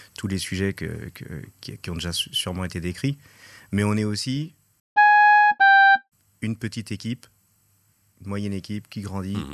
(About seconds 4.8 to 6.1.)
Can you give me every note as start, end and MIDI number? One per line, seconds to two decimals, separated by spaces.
4.97 5.50 80
5.60 5.95 79